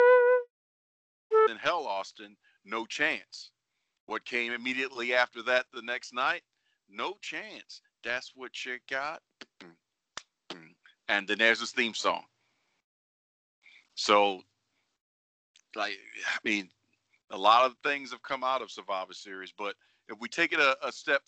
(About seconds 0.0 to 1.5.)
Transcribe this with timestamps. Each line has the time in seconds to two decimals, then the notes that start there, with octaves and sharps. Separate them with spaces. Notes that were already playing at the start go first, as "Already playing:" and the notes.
Already playing: B4
1.32 A4